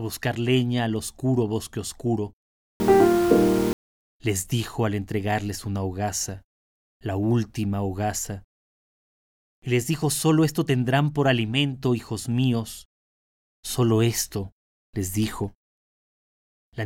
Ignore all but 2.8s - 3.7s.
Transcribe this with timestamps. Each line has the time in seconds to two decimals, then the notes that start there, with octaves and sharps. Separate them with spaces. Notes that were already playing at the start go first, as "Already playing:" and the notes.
Already playing: A#2 G3 A#3 D#4
2.88 G4
3.00 F4
3.30 A#2 G3 A#3 D#4